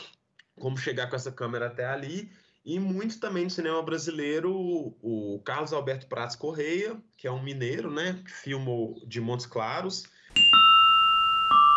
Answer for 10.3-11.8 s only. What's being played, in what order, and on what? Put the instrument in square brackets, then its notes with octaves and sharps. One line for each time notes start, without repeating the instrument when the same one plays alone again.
[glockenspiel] F7
E6
D6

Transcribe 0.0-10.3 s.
como chegar com essa câmera até ali e muito também no cinema brasileiro, o Carlos Alberto Prats Correia, que é um mineiro, né, que filmou de Montes Claros,